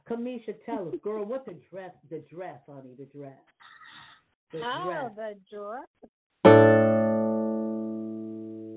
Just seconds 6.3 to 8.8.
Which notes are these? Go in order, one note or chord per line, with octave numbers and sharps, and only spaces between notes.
A2 D4 A4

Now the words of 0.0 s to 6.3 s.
Kamisha, tell us, girl, what the dress? The dress, honey, the dress. The Oh, dress. the drawer.